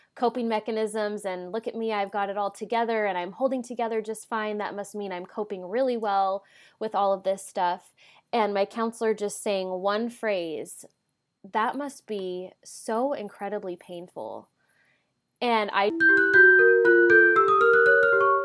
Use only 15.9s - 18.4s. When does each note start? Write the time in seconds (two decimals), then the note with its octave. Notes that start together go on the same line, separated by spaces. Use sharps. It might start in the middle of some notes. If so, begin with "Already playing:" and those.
Already playing: E4
16.00 G6
16.09 G4
16.17 F#6
16.34 F#4 G6
16.59 A#4
16.85 F4 F#6
17.10 A4 G6
17.36 G4 E6
17.48 D#6
17.61 A#4 F6
17.73 F#6
17.86 C#5 F#6
18.03 F6
18.13 G4
18.21 C#6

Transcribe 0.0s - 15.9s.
coping mechanisms and look at me, I've got it all together and I'm holding together just fine. That must mean I'm coping really well with all of this stuff. And my counselor just saying one phrase, that must be so incredibly painful. And I